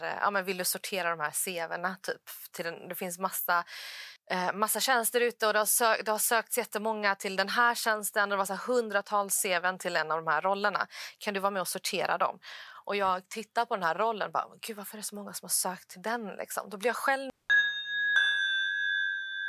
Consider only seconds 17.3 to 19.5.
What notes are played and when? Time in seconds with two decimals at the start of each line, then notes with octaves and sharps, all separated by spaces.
17.50 G#6
18.16 G6